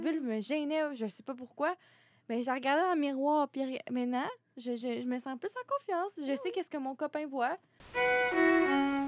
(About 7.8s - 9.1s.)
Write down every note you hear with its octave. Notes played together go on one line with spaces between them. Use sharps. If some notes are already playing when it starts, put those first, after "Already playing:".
B4 F#5
E4 F#4
C#4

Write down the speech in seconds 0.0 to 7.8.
vulve me gênait, je sais pas pourquoi. Mais j'ai regardé dans le miroir, puis maintenant, je, je, je me sens plus en confiance. Je sais qu'est-ce que mon copain voit.